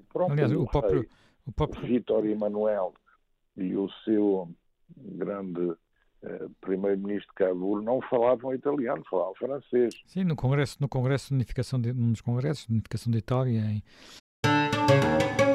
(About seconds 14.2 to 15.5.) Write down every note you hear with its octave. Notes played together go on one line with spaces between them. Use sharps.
D3
D4
C#3
D#2
B3
C#4